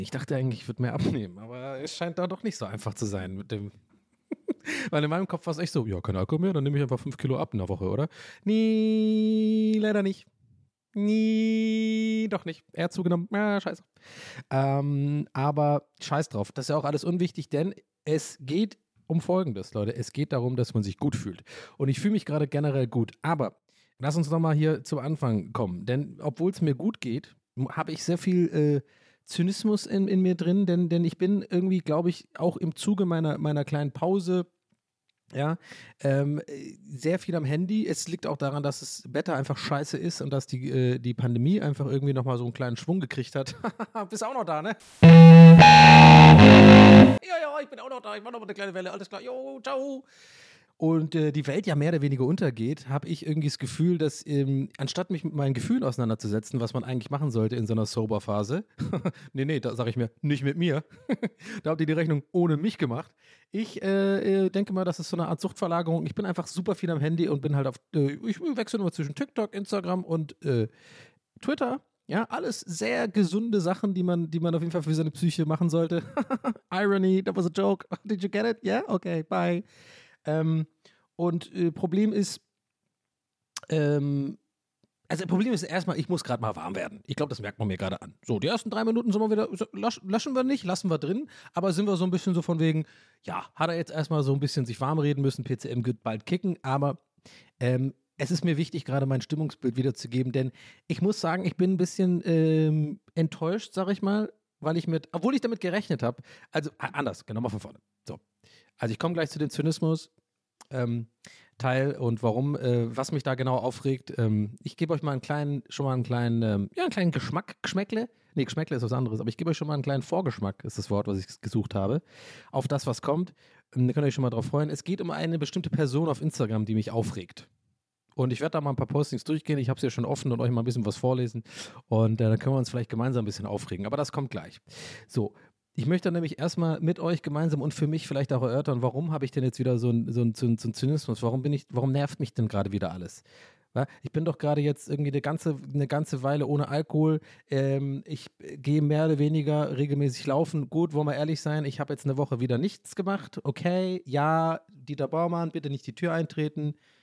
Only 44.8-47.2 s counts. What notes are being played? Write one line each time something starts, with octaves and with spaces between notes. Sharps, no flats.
E3
D#2 G#5
G#2 C4